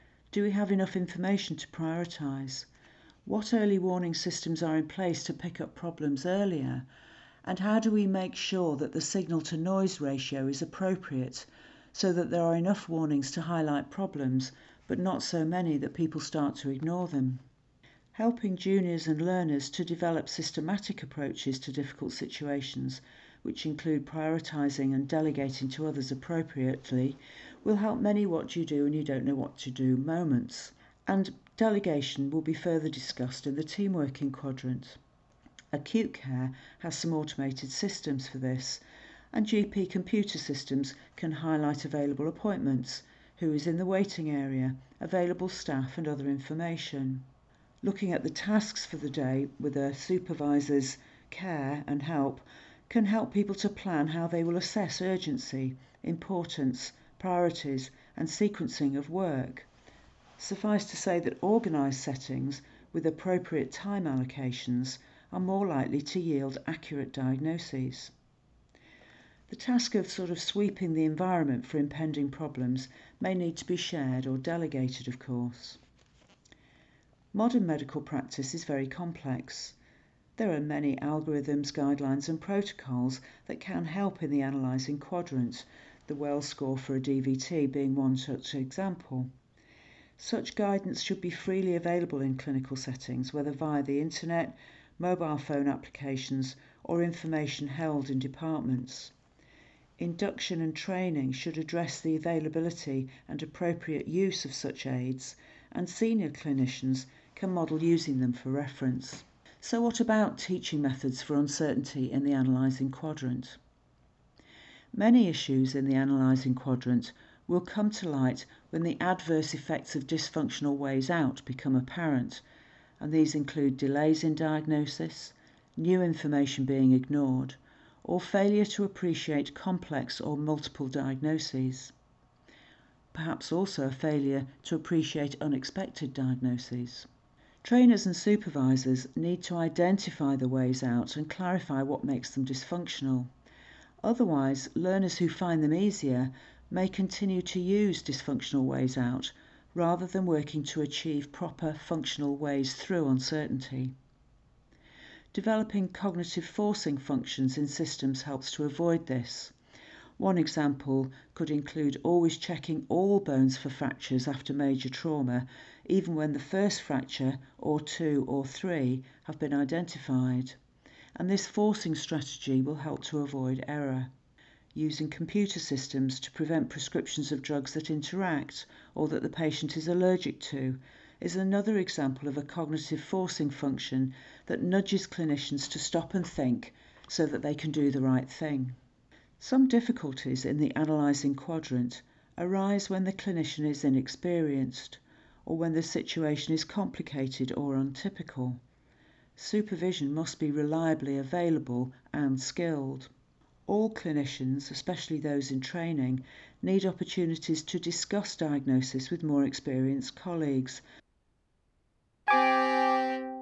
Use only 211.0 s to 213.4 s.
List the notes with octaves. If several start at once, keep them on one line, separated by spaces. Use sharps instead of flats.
C4 G4 G#5 D6